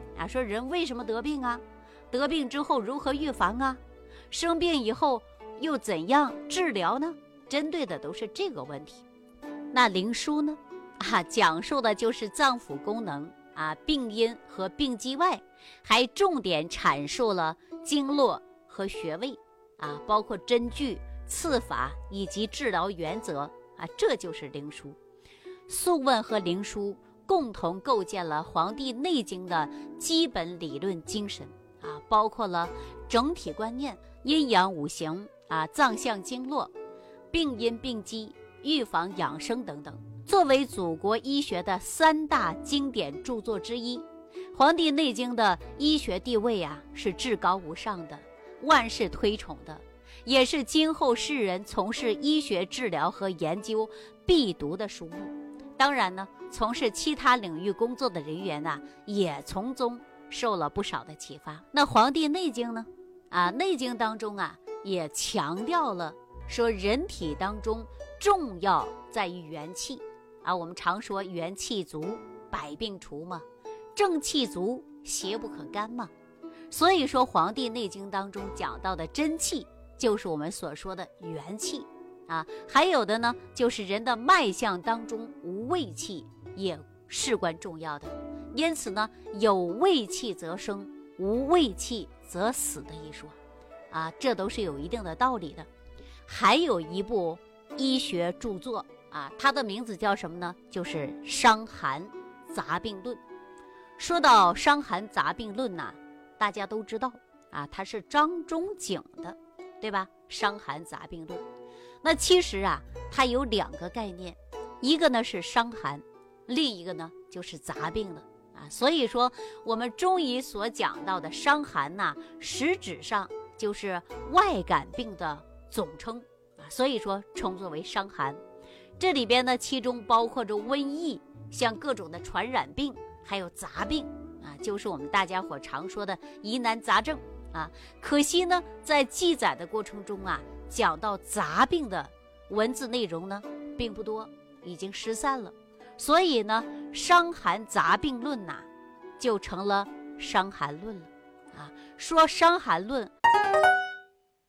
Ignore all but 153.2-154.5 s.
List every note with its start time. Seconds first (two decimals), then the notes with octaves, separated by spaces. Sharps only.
153.24 A#5
153.34 G#4
153.44 G4
153.54 D#5
153.63 F#5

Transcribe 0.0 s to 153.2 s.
啊，说人为什么得病啊？得病之后如何预防啊？生病以后又怎样治疗呢？针对的都是这个问题。那灵枢呢？啊，讲述的就是脏腑功能。啊，病因和病机外，还重点阐述了经络和穴位啊，包括针具、刺法以及治疗原则啊，这就是灵枢。素问和灵枢共同构建了《黄帝内经》的基本理论精神啊，包括了整体观念、阴阳五行啊、脏象经络、病因病机、预防养生等等。作为祖国医学的三大经典著作之一，《黄帝内经》的医学地位啊是至高无上的，万世推崇的，也是今后世人从事医学治疗和研究必读的书目。当然呢，从事其他领域工作的人员呐，也从中受了不少的启发。那《黄帝内经》呢？啊，《内经》当中啊也强调了说，人体当中重要在于元气。啊，我们常说元气足，百病除嘛，正气足，邪不可干嘛。所以说，《黄帝内经》当中讲到的真气，就是我们所说的元气啊。还有的呢，就是人的脉象当中无胃气，也事关重要的。因此呢，有胃气则生，无胃气则死的一说，啊，这都是有一定的道理的。还有一部医学著作。啊，它的名字叫什么呢？就是《伤寒杂病论》。说到《伤寒杂病论》呐，大家都知道啊，它是张仲景的，对吧？《伤寒杂病论》。那其实啊，它有两个概念，一个呢是伤寒，另一个呢就是杂病了啊。所以说，我们中医所讲到的伤寒呐，实质上就是外感病的总称啊，所以说称作为伤寒。这里边呢，其中包括着瘟疫，像各种的传染病，还有杂病啊，就是我们大家伙常说的疑难杂症啊。可惜呢，在记载的过程中啊，讲到杂病的文字内容呢并不多，已经失散了。所以呢，《伤寒杂病论》呐，就成了《伤寒论》了。啊，说《伤寒论》